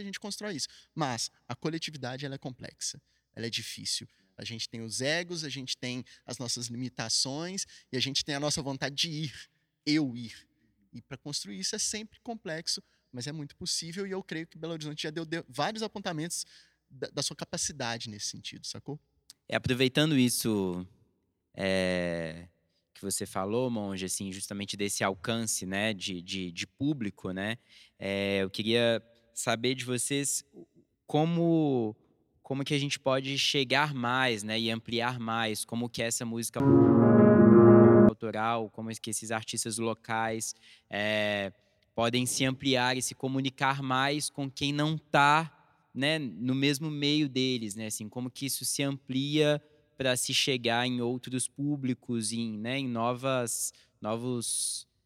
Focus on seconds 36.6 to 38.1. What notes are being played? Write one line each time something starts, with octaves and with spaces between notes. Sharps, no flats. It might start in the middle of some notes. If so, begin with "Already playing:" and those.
Already playing: C#3
A#2
A#2
G#3
G#3
A#2
A#2
G#3
G#3